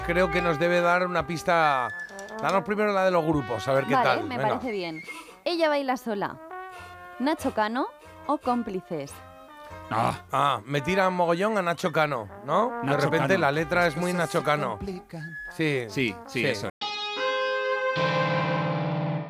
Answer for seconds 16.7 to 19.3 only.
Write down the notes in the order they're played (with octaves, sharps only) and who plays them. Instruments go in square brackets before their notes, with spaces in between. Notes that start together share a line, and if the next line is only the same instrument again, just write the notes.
[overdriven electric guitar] G#4
[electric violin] C5
[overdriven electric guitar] D3 E3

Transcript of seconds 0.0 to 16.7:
creo que nos debe dar una pista. Danos primero la de los grupos, a ver qué vale, tal. me Venga. parece bien. Ella baila sola. Nacho Cano o cómplices. Ah, Ah, me tira mogollón a Nacho Cano, ¿no? de repente Cano. la letra es muy Nacho Cano. Sí, Sí, sí, eso